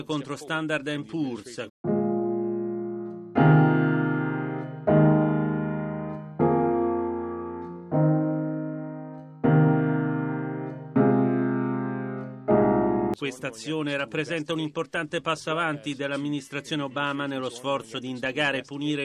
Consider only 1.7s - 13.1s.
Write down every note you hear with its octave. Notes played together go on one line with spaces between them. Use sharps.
A#2 F3 G#3
C3 D#3 A#3 F4 G#4
D#2 D#3 G#3 D#4
F2 F3 A#3 G#4
D#3 C4 D#4
C3 D#3 A#3
C3 G#3 F4 G#4
C2 A#2 G#3 D#4 G#4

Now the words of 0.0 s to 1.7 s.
contro Standard Poor's.